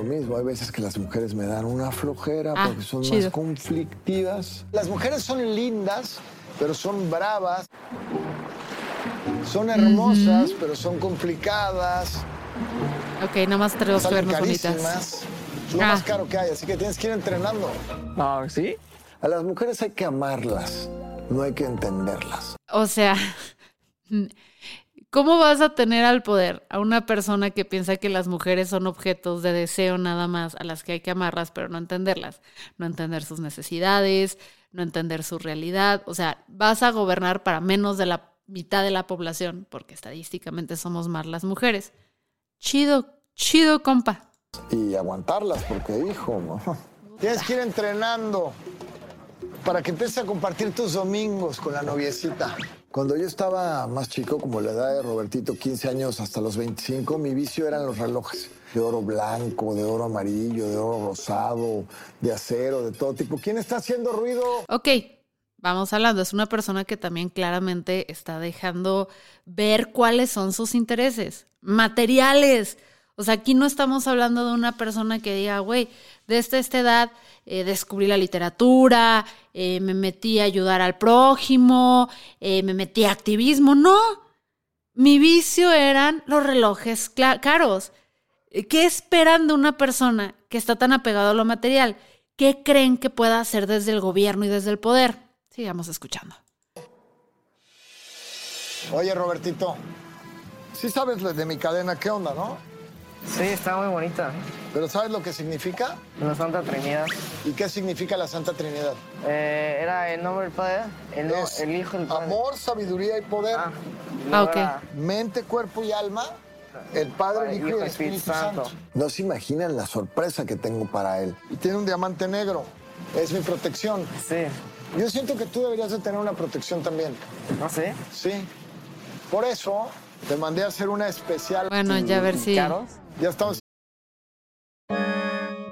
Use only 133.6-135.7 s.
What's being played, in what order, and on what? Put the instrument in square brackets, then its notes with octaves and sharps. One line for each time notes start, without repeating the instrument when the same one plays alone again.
[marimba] G3 A#4 F5 [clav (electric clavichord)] G#3 [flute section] D4 G#6 [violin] C#5 D#5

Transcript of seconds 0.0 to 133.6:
mismo. Hay veces que las mujeres me dan una flojera ah, porque son más conflictivas. Las mujeres son lindas, pero son bravas. Son hermosas, pero son complicadas. Ok, nada más tres vernos bonitas. Es lo más ah. caro que hay, así que tienes que ir entrenando. Ah, ¿sí? A las mujeres hay que amarlas, no hay que entenderlas. O sea, ¿cómo vas a tener al poder a una persona que piensa que las mujeres son objetos de deseo nada más, a las que hay que amarlas, pero no entenderlas? No entender sus necesidades, no entender su realidad. O sea, vas a gobernar para menos de la mitad de la población, porque estadísticamente somos más las mujeres. Chido, chido, compa. Y aguantarlas, porque hijo, ¿no? Tienes que ir entrenando para que empieces a compartir tus domingos con la noviecita. Cuando yo estaba más chico, como la edad de Robertito, 15 años hasta los 25, mi vicio eran los relojes. De oro blanco, de oro amarillo, de oro rosado, de acero, de todo tipo. ¿Quién está haciendo ruido? Ok, vamos hablando, es una persona que también claramente está dejando ver cuáles son sus intereses materiales. O sea, aquí no estamos hablando de una persona que diga, güey, desde esta edad eh, descubrí la literatura, eh, me metí a ayudar al prójimo, eh, me metí a activismo. No, mi vicio eran los relojes caros. ¿Qué esperan de una persona que está tan apegada a lo material? ¿Qué creen que pueda hacer desde el gobierno y desde el poder? Sigamos escuchando. Oye, Robertito, sí sabes de mi cadena, ¿qué onda, no? Sí, está muy bonita. ¿Pero sabes lo que significa? La Santa Trinidad. ¿Y qué significa la Santa Trinidad? Eh, era el nombre del Padre, el, el Hijo, el Padre. Amor, sabiduría y poder. Ah, ah ok. Mente, cuerpo y alma. El Padre, el Hijo y el Espíritu, Santo. No se imaginan la sorpresa que tengo para él. Y tiene un diamante negro. Es mi protección. Sí. Yo siento que tú deberías de tener una protección también. ¿No sé? Sí. Por eso te mandé a hacer una especial. Bueno, ya a ver si. Ya estamos